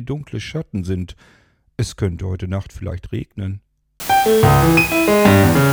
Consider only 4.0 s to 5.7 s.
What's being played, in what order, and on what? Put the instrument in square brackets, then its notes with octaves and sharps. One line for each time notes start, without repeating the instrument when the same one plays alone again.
[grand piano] G5
A3
C#2
E3
D#7
E4
G#3
G2
E2
C#3